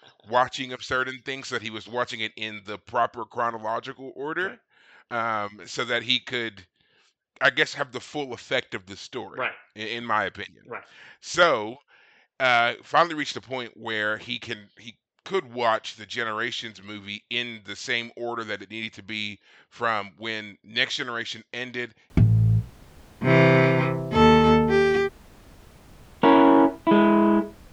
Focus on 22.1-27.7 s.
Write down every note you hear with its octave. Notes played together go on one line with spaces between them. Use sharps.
A1
C3 E3
D#2 A4
G4
C#4 E4 F#4 A#4
G#3 E4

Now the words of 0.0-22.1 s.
watching of certain things so that he was watching it in the proper chronological order, um, so that he could, I guess, have the full effect of the story. Right. In, in my opinion. Right. So, uh, finally reached a point where he can he could watch the Generations movie in the same order that it needed to be from when Next Generation ended,